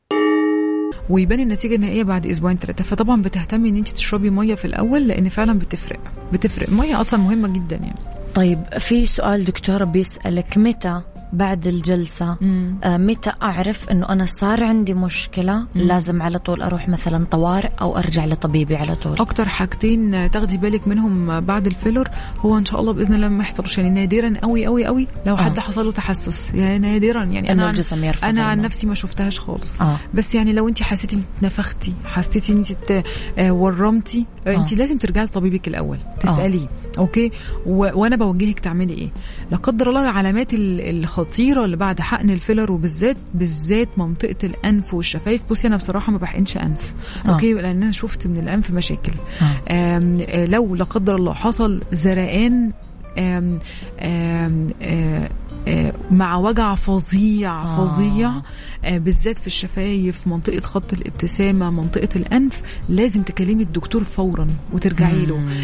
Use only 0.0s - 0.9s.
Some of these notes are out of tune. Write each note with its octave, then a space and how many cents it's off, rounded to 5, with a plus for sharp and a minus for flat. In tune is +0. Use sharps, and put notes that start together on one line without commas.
D#4 +0 G#4 +20